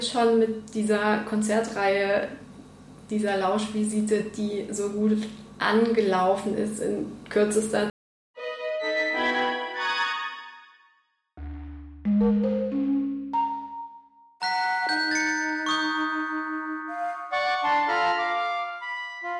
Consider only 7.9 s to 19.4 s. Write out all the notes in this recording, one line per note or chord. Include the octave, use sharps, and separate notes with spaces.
B4 D#5
D#4 A4 B6
B3 E4 F#4 G5 B5 G#6
B5
A#5 C#6 D#6 F#6 G#6 A6
D2
G#3
A#4
C5
C#4
A#5
F#5 A#5 F#6 B6
D#4 G6
A6 C#7
C#6 D#6 G6
F5
D5 F#5 C#6 D6
D4 A5 C6
F4 A4 A#5 B5 F6
F5 D6
B5
F4